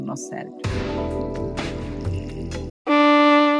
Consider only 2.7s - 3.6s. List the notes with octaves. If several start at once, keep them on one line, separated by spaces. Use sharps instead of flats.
D4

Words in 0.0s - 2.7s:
no nosso cérebro.